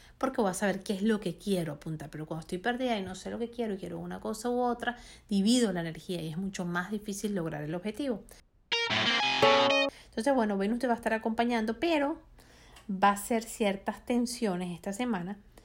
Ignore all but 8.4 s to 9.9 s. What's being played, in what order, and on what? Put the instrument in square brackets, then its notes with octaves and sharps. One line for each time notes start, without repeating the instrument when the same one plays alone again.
[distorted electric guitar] A#4
F#2 A2
A#3 C4
C3 G#5
[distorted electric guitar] B2 [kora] C#4 A4
[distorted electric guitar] D#5